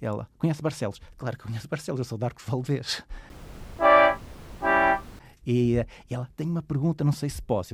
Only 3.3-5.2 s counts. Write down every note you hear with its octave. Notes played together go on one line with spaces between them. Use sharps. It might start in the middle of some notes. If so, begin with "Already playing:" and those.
C#4 E4 G4 D5 G5
G3 C#4 E4 G4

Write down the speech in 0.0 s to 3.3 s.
Ela: Conhece Barcelos? Claro que conheço Barcelos, eu sou de Arcos Valdez.